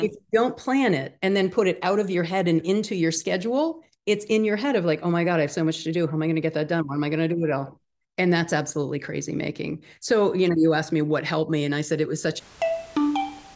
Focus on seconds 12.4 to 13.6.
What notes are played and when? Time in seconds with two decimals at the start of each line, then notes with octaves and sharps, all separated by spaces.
12.62 E5
12.96 D4
13.16 G5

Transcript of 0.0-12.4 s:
If you don't plan it and then put it out of your head and into your schedule, it's in your head of like, oh my God, I have so much to do. How am I going to get that done? What am I going to do it all? And that's absolutely crazy making. So, you know, you asked me what helped me, and I said it was such